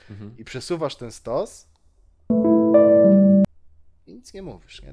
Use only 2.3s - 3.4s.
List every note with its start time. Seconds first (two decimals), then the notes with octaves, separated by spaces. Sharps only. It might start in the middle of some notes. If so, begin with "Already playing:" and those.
Already playing: A3 B4
2.45 E4
2.74 D5
3.05 G3